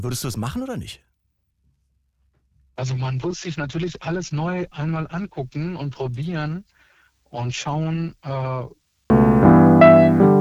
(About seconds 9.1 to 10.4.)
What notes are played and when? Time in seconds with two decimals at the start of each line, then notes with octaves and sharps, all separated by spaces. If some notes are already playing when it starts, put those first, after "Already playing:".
Already playing: C#2 B2 A3
9.43 G2 E3 B3
9.81 E5
10.20 D3 G3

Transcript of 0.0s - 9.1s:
Würdest du das machen oder nicht? Also man muss sich natürlich alles neu einmal angucken und probieren und schauen, äh,